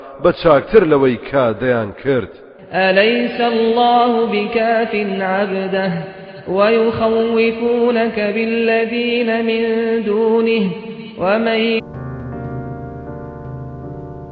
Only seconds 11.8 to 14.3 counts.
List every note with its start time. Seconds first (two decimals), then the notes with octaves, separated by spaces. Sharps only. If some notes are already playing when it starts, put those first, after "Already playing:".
Already playing: D#2 D3 F#3 A#3 D4
11.94 D#2 C3
12.20 B2
12.32 D3 F#3 A#3 D4
12.44 C3
12.70 D#2
13.07 D3 F#3 A#3 D4
13.44 D#2 C3
13.82 D3 F#3 A#3 D4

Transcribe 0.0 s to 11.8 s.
بە چاکتر لەوەی کا دەیان کرد. أليس الله بكاف عبده ويخوفونك بالذين من دونه ومن